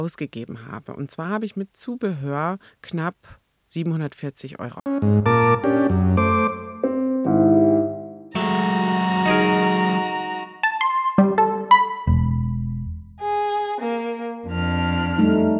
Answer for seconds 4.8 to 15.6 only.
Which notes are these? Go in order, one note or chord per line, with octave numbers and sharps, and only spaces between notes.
C#4
G#2
A#2 A#4 A5 D6
C#4 D4 G4
F#2
A3 C5 D6
C4
G#1 G#2 E4 G4
F#3 G#3 A3 F#4 A#5
D#4 G#4 A#4
A5
C6
G3
A4
B5
E1
G#4
A#3
F2 D4 F6
G3 A3 D#4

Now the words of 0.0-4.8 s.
ausgegeben habe. Und zwar habe ich mit Zubehör knapp 740 Euro